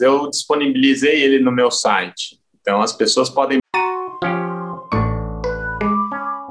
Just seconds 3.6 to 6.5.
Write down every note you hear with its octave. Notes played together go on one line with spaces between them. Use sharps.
F#4 A#5 C6 A6 D#7
F3 C#4 F4 G4
A1 A2 D4 C#6
B4 B5 F#6
G#3 B5 D6
C#4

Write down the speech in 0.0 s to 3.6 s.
eu disponibilizei ele no meu site. Então, as pessoas podem